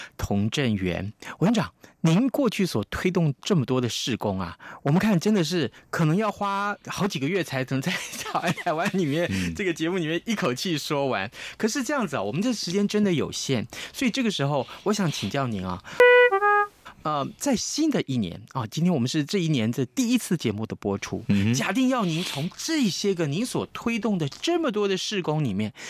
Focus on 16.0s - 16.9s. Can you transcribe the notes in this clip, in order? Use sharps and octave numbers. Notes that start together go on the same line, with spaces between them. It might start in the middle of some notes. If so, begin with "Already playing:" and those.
Already playing: B4
G4
G#4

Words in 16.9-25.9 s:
呃，在新的一年啊，今天我们是这一年的第一次节目的播出，假定要您从这些个您所推动的这么多的事工里面，